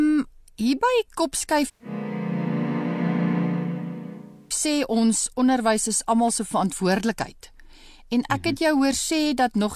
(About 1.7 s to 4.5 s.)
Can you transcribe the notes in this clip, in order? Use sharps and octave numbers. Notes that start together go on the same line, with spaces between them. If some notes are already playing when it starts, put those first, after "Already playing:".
D3 F3 G#3 A#3 B3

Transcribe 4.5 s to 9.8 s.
sê ons onderwys is almal se verantwoordelikheid. En ek het jou hoor sê dat nog